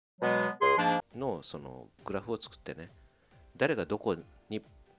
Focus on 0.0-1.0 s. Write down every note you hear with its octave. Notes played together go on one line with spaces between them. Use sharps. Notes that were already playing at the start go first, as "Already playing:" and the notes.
B2 F#3 G#3 B3
C#2 G#4 C6
G#2 F3 A#3 D4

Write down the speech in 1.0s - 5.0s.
のそのグラフを作ってね。誰がどこに